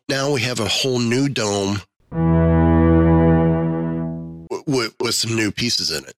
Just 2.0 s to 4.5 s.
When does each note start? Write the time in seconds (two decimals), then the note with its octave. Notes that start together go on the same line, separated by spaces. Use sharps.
2.14 E2 E3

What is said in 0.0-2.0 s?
Now we have a whole new dome